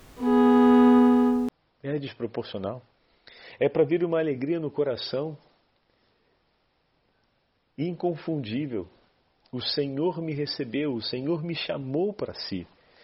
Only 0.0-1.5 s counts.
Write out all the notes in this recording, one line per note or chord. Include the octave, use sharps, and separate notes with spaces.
B3 G#4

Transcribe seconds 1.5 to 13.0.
É desproporcional. É para vir uma alegria no coração inconfundível. O Senhor me recebeu, o Senhor me chamou para si.